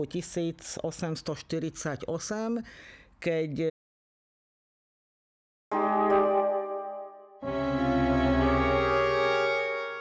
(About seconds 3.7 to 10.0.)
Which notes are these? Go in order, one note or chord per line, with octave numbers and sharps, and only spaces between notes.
G#3 D#4 G4
G4 D5
C#2 C3 C#4 E5
F4
G4 G#4 A#4 C#5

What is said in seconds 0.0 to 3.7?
1848, keď